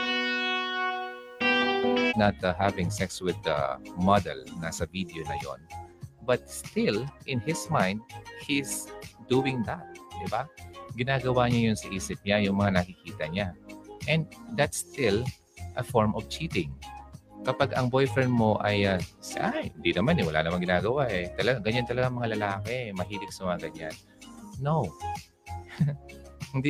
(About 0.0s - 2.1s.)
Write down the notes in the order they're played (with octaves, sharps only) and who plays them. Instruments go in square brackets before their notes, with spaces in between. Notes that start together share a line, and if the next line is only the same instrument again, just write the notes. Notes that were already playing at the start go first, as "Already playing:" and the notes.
Already playing: [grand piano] B3 B4 [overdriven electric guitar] F#4
[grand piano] B3 B4 [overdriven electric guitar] G4
[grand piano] G4 G5
B3 B4
[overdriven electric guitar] E4